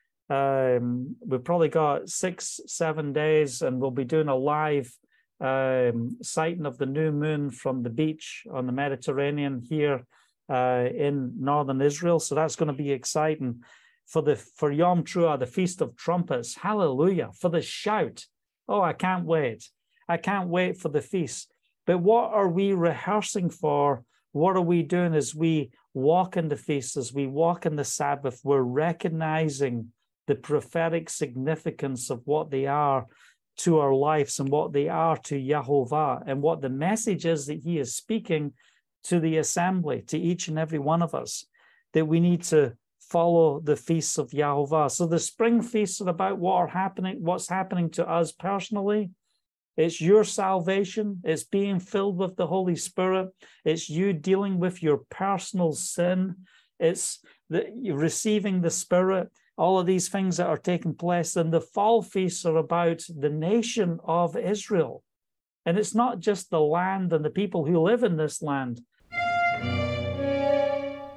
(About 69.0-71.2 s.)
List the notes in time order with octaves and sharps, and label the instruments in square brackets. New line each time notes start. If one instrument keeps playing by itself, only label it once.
[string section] F5
F#2 B2 D5
C#4 D5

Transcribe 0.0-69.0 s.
um, we've probably got six, seven days, and we'll be doing a live um, sighting of the new moon from the beach on the Mediterranean here uh, in northern Israel. So that's going to be exciting for the for Yom Teruah, the Feast of Trumpets. Hallelujah! For the shout. Oh, I can't wait. I can't wait for the feast. But what are we rehearsing for? What are we doing as we walk in the feast, as we walk in the Sabbath? We're recognizing the prophetic significance of what they are to our lives and what they are to Yahovah and what the message is that he is speaking to the assembly, to each and every one of us, that we need to follow the feasts of Yahovah. So the spring feasts are about what are happening, what's happening to us personally. It's your salvation. It's being filled with the Holy Spirit. It's you dealing with your personal sin. It's the, receiving the Spirit. All of these things that are taking place. And the fall feasts are about the nation of Israel. And it's not just the land and the people who live in this land.